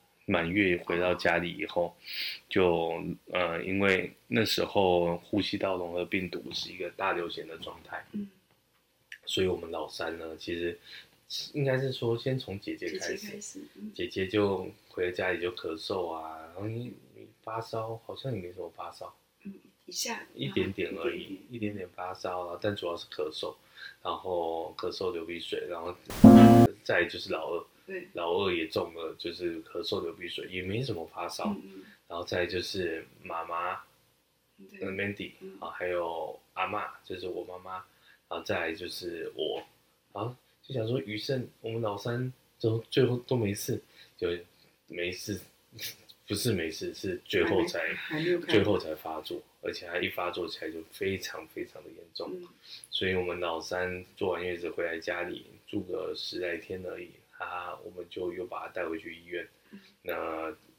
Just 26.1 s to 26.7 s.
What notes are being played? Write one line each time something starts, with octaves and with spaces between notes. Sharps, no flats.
A#2 A3 C4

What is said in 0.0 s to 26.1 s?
满月回到家里以后，就呃，因为那时候呼吸道融合病毒是一个大流行的状态，所以我们老三呢，其实应该是说先从姐姐开始，姐姐开始，嗯，姐姐就回到家里就咳嗽啊，然后发烧，好像也没什么发烧，嗯，一下。一点点而已，一点点发烧，但主要是咳嗽，然后咳嗽流鼻水，然后